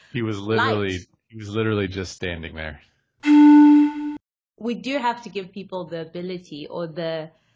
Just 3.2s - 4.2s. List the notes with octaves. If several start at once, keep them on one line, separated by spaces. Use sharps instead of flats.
D4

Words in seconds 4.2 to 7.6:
We do have to give people the ability or the